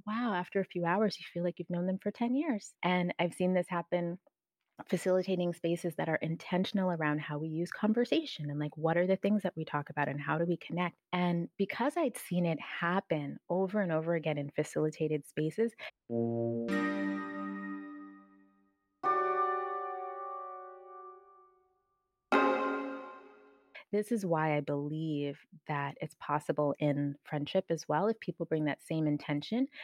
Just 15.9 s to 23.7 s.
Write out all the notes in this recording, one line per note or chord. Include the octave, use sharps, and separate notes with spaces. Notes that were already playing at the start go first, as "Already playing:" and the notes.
A#2
G3 D4 D#6 A#6
F#4 G4 C#5 D5
C#4 G#4 C5